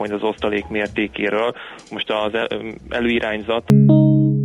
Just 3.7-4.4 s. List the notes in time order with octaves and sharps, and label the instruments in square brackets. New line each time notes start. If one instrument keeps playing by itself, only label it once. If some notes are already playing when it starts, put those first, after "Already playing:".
Already playing: [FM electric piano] C#3 G#3
D#4